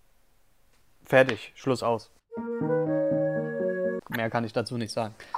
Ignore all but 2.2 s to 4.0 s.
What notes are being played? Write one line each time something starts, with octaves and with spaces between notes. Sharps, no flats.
A#4
A#3
A#4
D#3 A#4
B4
D#4 C#5
D#3
A#3
F#3
A#3